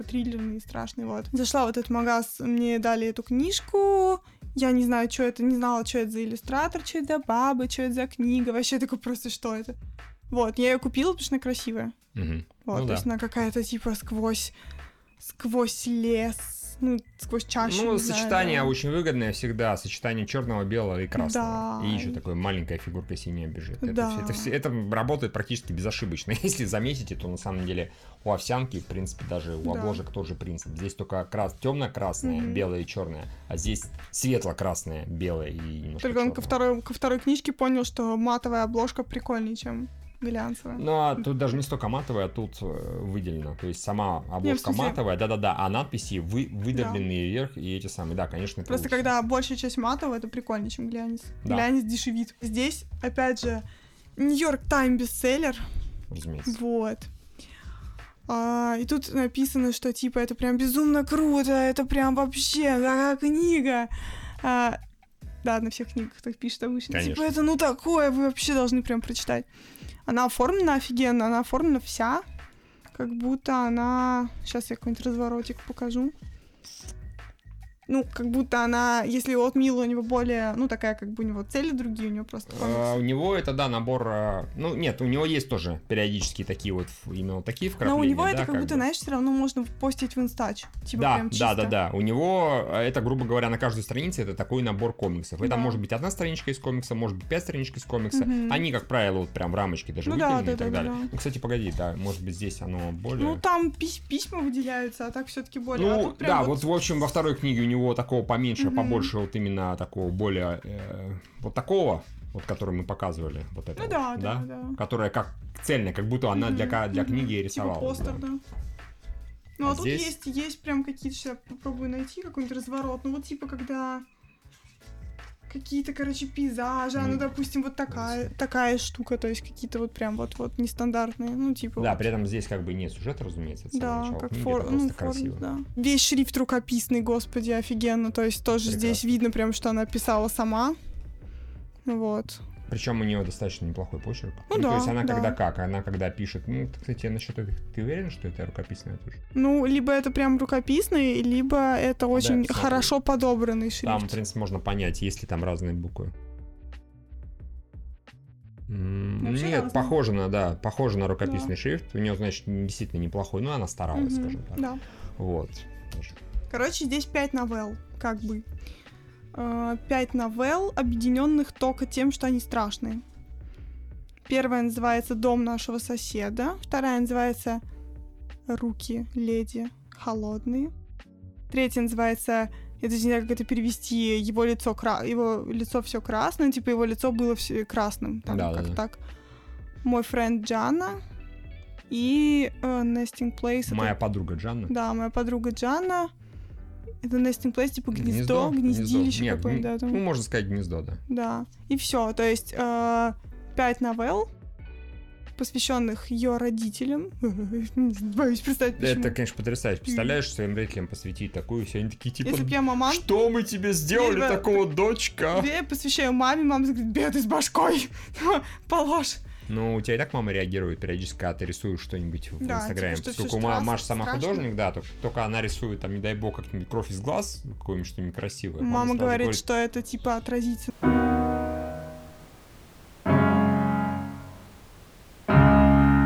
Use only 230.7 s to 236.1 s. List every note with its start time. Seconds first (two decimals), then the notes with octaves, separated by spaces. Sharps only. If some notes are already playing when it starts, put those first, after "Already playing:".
230.82 D#2 D#3 B3 D#4 F#4
233.06 F#2 C#3 G#3 C#4
235.28 C#2 C#3 G#3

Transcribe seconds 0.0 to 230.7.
триллерный, страшный, вот. Зашла в этот магаз, мне дали эту книжку, я не знаю, что это, не знала, что это за иллюстратор, что это за баба, что это за книга, вообще такой просто, что это. Вот, я ее купила, потому что она красивая. Мгм. Вот, Ну то да. есть она какая-то, типа, сквозь, сквозь лес, ну, сквозь чашу. Ну, знаю, сочетание да. очень выгодное всегда. Сочетание черного, белого и красного. Да. И еще такая маленькая фигурка синяя бежит. Это, Да. все- это, все- это работает практически безошибочно. Если заметите, то на самом деле у овсянки, в принципе, даже у Да. обложек тот же принцип. Здесь только крас... темно-красное, Мгм. белое и черное, а здесь светло-красное, белое и Только он ко второй, ко второй книжке понял, что матовая обложка прикольнее, чем глянцевая. Ну, а тут даже не столько матовая, а тут э, выделено. То есть сама обложка матовая, да-да-да, а надписи вы, выдавленные вверх, и эти самые, да, конечно, это Просто лучше. когда большая часть матовая, это прикольнее, чем глянец. Да. Глянец дешевит. Здесь, опять же, Нью-Йорк Тайм бестселлер. Разумеется. Вот. А, и тут написано, что типа это прям безумно круто, это прям вообще такая книга. А, да, на всех книгах так пишут обычно. Конечно. Типа это ну такое, вы вообще должны прям прочитать. Она оформлена офигенно, она оформлена вся, как будто она... Сейчас я какой-нибудь разворотик покажу. Ну, как будто она, если от Мила у него более, ну, такая, как бы у него цели другие, у него просто комикс. А, У него это, да, набор... а, Ну, нет, у него есть тоже периодически такие вот, именно вот такие вкрапления. Но у него да, это как, будто, бы. знаешь, все равно можно постить в инстач. Типа Да, прям да, чисто. да, да. У него а, это, грубо говоря, на каждой странице это такой набор комиксов. Это Да. может быть одна страничка из комикса, может быть пять страничек из комикса. Мгм. Они, как правило, вот прям в рамочке даже Ну да, выделены да, и так да, далее. да. Ну, кстати, погоди, да, может быть здесь оно более... Ну, там пись- письма выделяются, а так все-таки более. а Ну, прям да, вот... в общем, во второй книге у него такого поменьше, Мгм. побольше вот именно такого более, э, вот такого, Вот которую мы показывали. Вот это Ну вот, да, да, да. Которая как цельная, как будто она для, ка- для Мгм. книги Типа рисовалась. постер, да. да. Ну, а, А тут здесь- есть, есть прям какие-то, сейчас попробую найти какой-нибудь разворот. Ну, вот типа, когда какие-то, короче, пейзажи, ну, Ну, допустим, вот такая, такая штука, то есть какие-то вот прям вот-вот нестандартные, ну, типа... Да, вот. при этом здесь как бы нет сюжета, разумеется, целое Да, как книги, фор... это ну, форм, красиво. да. Весь шрифт рукописный, господи, офигенно. То есть тоже здесь Прекрасно. видно прям, что она писала сама. Вот. Причем у нее достаточно неплохой почерк. Ну то да, есть она да. когда как? Она когда пишет, ну, кстати, насчет этих, ты уверен, что это рукописная тушь? Ну, либо это прям рукописный, либо это очень всё. хорошо подобранный шрифт. Там, в принципе, можно понять, есть ли там разные буквы. Вообще Нет, разные. похоже на, да, похоже на рукописный Да. шрифт. У нее, значит, действительно неплохой, но она старалась, Мгм, скажем так. Да. Вот. Короче, здесь пять новелл, как бы. Э, Пять новелл, объединенных только тем, что они страшные. Первая называется «Дом нашего соседа», вторая называется «Руки леди холодные», третья называется, я даже не знаю, как это перевести, его лицо, кра... его лицо все красное, типа его лицо было все красным, там, Да, как да. так. «Мой френд Джанна» и э, «Nesting Place». это- Моя подруга Джанна. да, моя подруга Джанна. Это nesting place, типа гнездо, Гнездо. гнездилище Нет, какое-нибудь, да, гн- там. Ну, можно сказать гнездо, да. Да. И все. То есть э, пять новелл, посвященных ее родителям. Боюсь представить, почему. Это, конечно, потрясающе. Представляешь, своим родителям посвятить такую, все они такие, типа, Если я маман, что мы тебе сделали такого, дочка? я посвящаю маме, мама говорит, беды с башкой, положь. Ну, у тебя и так мама реагирует периодически, когда ты рисуешь что-нибудь в Да, Инстаграме. типа, что Поскольку всё у Ма- страшно, Маша сама страшно. художник, да, только, только она рисует, там, не дай бог, как-нибудь кровь из глаз, какое-нибудь что-нибудь красивое. Мама сразу говорит, что это типа отразится